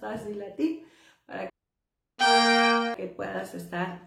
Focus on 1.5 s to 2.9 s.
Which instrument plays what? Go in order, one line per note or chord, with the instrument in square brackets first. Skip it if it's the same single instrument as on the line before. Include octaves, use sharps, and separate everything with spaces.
[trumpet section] A#3 [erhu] G5